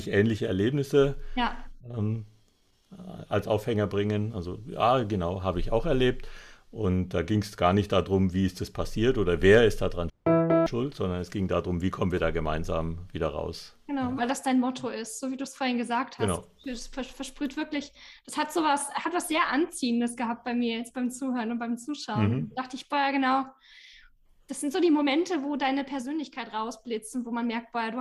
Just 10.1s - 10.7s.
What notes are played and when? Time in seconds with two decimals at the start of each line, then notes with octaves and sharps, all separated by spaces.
10.26 E3 E4
10.50 E4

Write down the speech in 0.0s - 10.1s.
ich ähnliche Erlebnisse ja. ähm, als Aufhänger bringen. Also ja, genau, habe ich auch erlebt. Und da ging es gar nicht darum, wie ist das passiert oder wer ist daran